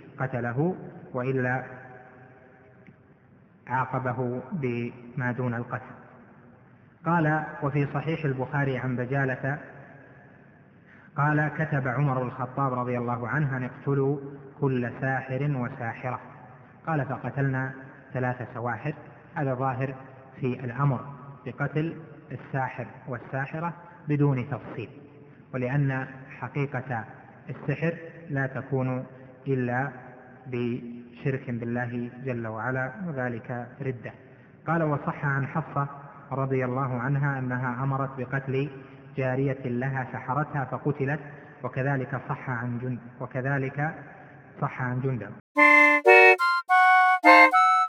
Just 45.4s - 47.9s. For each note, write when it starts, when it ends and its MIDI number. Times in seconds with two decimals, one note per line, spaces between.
45.56 45.95 62
45.56 45.95 84
46.05 46.32 66
46.05 46.32 70
46.05 46.32 74
46.38 46.58 84
46.38 46.58 89
46.68 47.14 78
46.68 47.14 85
47.24 47.45 63
47.24 47.45 72
47.24 47.45 77
47.24 47.45 81
47.52 47.82 78
47.52 47.82 88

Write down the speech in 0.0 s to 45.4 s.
قتله وإلا عاقبه بما دون القتل. قال وفي صحيح البخاري عن بجالة قال كتب عمر الخطاب رضي الله عنه أن اقتلوا كل ساحر وساحرة. قال فقتلنا ثلاث سواحر هذا ظاهر في الأمر بقتل الساحر والساحرة بدون تفصيل ولأن حقيقة السحر لا تكون إلا بشرك بالله جل وعلا وذلك ردة. قال وصح عن حفصة رضي الله عنها أنها أمرت بقتل جارية لها سحرتها فقتلت وكذلك صح عن جند وكذلك صح عن جندب.